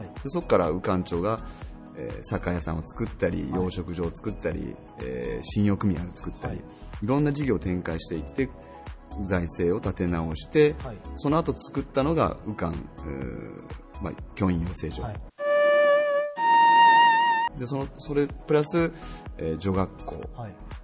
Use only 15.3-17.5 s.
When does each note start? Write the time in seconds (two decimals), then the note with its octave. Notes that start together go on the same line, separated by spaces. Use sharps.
15.43 D5
16.40 A#5